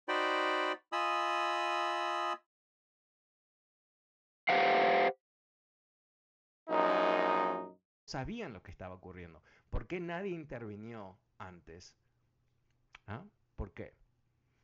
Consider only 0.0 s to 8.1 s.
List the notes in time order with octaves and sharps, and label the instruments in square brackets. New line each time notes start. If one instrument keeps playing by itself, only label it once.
[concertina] D#4 F#4 C5 D5 G5 B5
F4 D#5 G#5 B5 D#6 E6
[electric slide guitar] G4 B4 C5 F5 F#5
[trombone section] A#1 F#2 D#4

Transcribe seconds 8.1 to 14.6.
sabían lo que estaba ocurriendo. ¿Por qué nadie intervinió antes? ¿Ah? ¿Por qué?